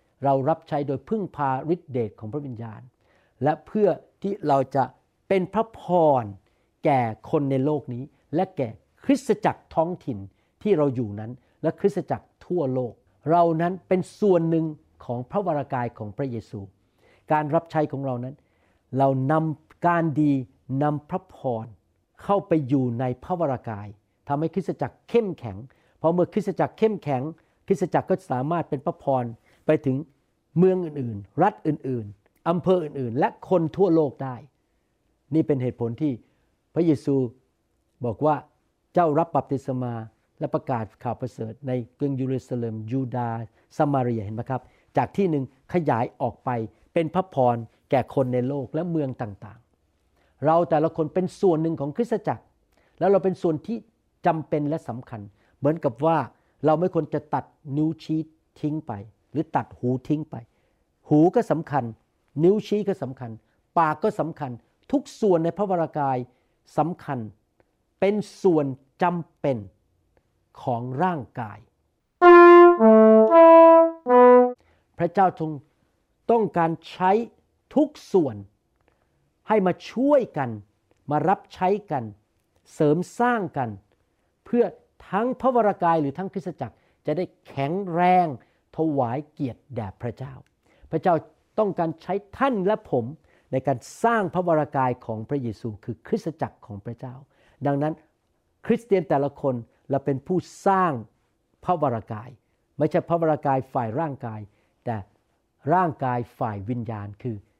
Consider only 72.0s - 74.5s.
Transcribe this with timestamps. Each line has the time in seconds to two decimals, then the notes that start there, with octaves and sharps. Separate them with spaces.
72.22 F4
72.79 A3
73.29 E4
74.07 B3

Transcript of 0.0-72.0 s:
เรารับใช้โดยพึ่งพาฤทธิเดชของพระวิญญาณและเพื่อที่เราจะเป็นพระพรแก่คนในโลกนี้และแก่คริสตจักรท้องถิ่นที่เราอยู่นั้น และคริสตจักรทั่วโลกเรานั้นเป็นส่วนหนึ่งของพระวรากายของพระเยซูการรับใช้ของเรานั้นเรานำการดีนำพระพรเข้าไปอยู่ในพระวรากายทำให้คริสตจักรเข้มแข็งพอเมื่อคริสตจักรเข้มแข็งคริสตจักรก็สามารถเป็นพระพรไปถึงเมืองอื่นๆ รัฐอื่นๆอำเภออื่นๆ และคนทั่วโลกได้นี่เป็นเหตุผลที่พระเยซูบอกว่าเจ้ารับบัพติศมาและประกาศข่าวประเสริฐในกรุงเยรูซาเล็มยูดาห์สมาเรียเห็นไหมครับจากที่หนึ่งขยายออกไปเป็นพระพรแก่คนในโลกและเมืองต่างๆ เราแต่ละคนเป็นส่วนหนึ่งของคริสตจักรแล้วเราเป็นส่วนที่จำเป็นและสำคัญเหมือนกับว่าเราไม่ควรจะตัดนิ้วชี้ทิ้งไปหรือตัดหูทิ้งไปหูก็สำคัญนิ้วชี้ก็สำคัญปากก็สำคัญทุกส่วนในพระวรากายสำคัญเป็นส่วนจำเป็นของร่างกาย